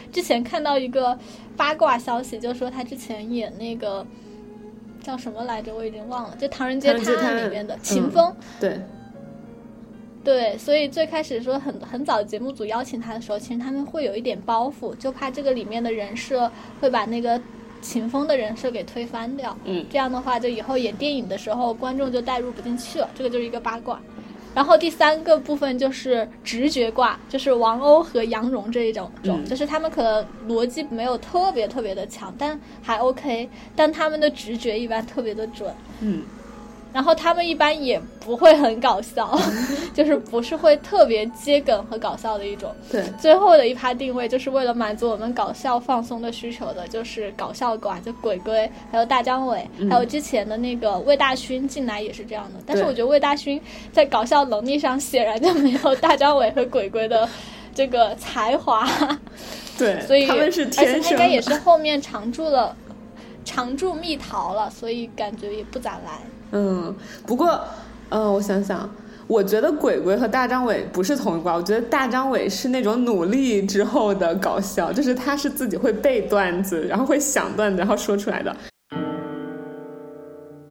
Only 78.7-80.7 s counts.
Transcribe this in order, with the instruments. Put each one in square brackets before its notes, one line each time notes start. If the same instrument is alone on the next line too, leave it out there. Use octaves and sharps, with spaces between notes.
[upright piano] F2 D#3 [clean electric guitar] D3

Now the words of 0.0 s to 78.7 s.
之前看到一个八卦消息，就说他之前演那个。叫什么来着？我已经忘了，就《唐人街探案》里面的嗯秦风，对，对，所以最开始说很很早节目组邀请他的时候，其实他们会有一点包袱，就怕这个里面的人设会把那个秦风的人设给推翻掉。嗯这样的话，就以后演电影的时候，观众就代入不进去了。这个就是一个八卦。然后第三个部分就是直觉卦，就是王鸥和杨蓉这一种种，嗯就是他们可能逻辑没有特别特别的强，但还 OK，但他们的直觉一般特别的准。嗯，然后他们一般也不会很搞笑，就是不是会特别接梗和搞笑的一种。对，最后的一趴定位就是为了满足我们搞笑放松的需求的，就是搞笑馆，就鬼鬼，还有大张伟，嗯还有之前的那个魏大勋进来也是这样的。但是我觉得魏大勋在搞笑能力上显然就没有大张伟和鬼鬼的这个才华，对，所以他们是而且天生他应该也是后面常驻了。常驻蜜桃了，所以感觉也不咋来。嗯，不过，嗯、我想想，我觉得鬼鬼和大张伟不是同一挂，我觉得大张伟是那种努力之后的搞笑，就是他是自己会背段子，然后会想段子，然后说出来的。